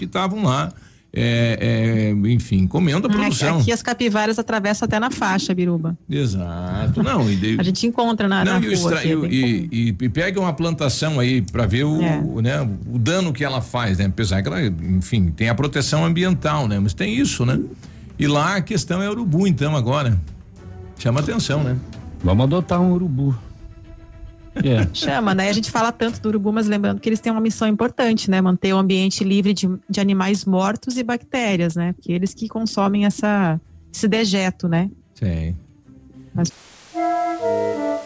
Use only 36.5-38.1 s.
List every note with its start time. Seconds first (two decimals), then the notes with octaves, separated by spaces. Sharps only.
36.93 E4 F5
37.41 G#2 A#4 E5
37.74 D4